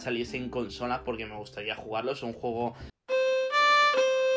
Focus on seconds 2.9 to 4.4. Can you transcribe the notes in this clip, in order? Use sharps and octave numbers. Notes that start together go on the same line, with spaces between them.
C5
D5
C5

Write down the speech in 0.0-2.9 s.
saliese en consolas porque me gustaría jugarlo. Es un juego